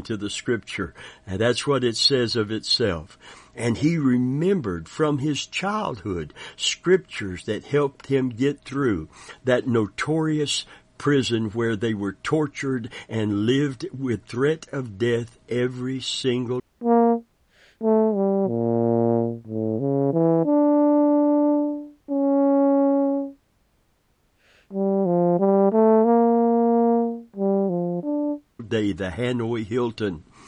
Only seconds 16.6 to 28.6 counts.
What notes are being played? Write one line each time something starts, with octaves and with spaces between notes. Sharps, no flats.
A#3
A3
G3
A#2
A2
C#3
E3
D4
C#4
G3
F3
G3
A3
A#3
G3
F3
D4